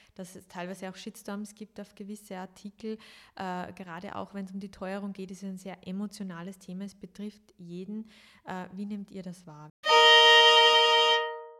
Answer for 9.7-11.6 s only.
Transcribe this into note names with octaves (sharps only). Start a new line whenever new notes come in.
A#4 D#5